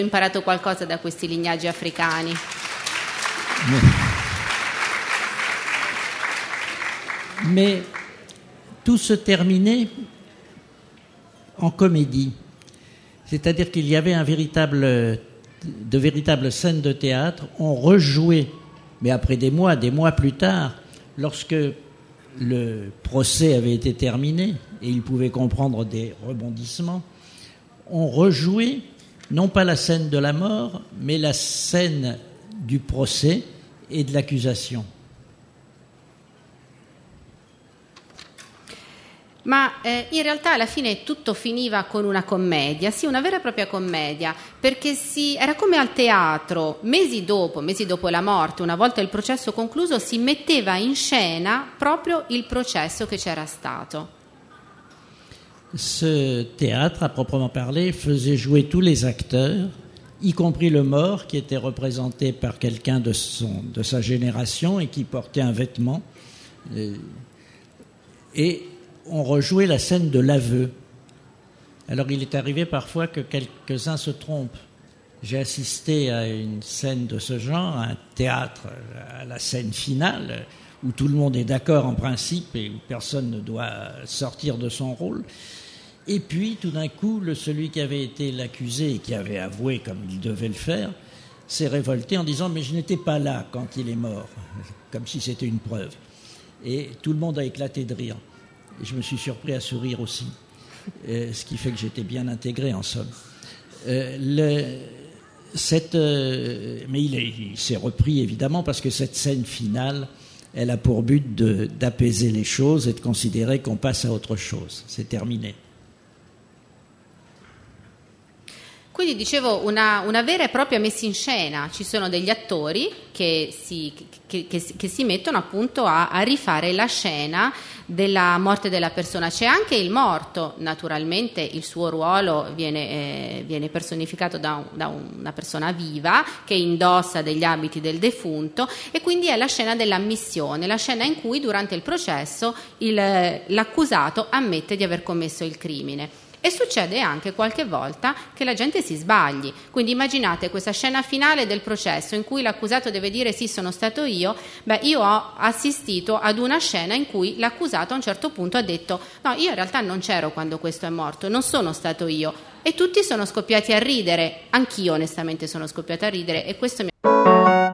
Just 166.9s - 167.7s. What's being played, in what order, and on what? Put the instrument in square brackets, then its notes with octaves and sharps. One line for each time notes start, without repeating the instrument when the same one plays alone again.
[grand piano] A3 C#4 [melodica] B4
[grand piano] F#3 A3 [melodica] F#4
[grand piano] F#3 [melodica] F#5